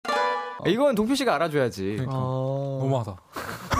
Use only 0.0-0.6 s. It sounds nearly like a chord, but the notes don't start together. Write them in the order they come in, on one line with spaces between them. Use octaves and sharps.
F5 D5 G#5 B4